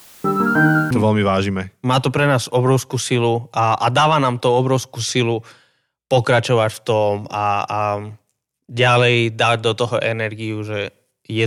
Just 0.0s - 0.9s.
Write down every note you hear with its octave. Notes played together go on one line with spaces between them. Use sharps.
G3 E6
E6
A#3
F6
D#3 G6
F#6
F6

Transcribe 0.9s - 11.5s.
to veľmi vážime. má to pre nás obrovskú silu a, a dáva nám to obrovskú silu pokračovať v tom a, a ďalej dať do toho energiu, že je